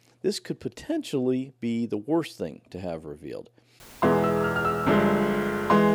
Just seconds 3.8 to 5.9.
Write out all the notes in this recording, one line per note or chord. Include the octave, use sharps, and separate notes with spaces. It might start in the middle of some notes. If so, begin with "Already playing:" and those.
E1 E2 E3 G#3 C6
E6
F6
F6
E6
G1 G2 F3 G#3
E3 G#3 C6